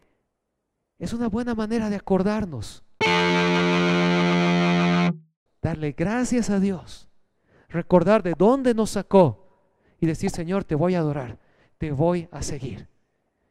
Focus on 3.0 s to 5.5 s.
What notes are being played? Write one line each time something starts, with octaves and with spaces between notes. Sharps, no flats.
F3 A4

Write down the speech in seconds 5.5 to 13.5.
darle gracias a Dios, recordar de dónde nos sacó y decir, Señor, te voy a adorar, te voy a seguir.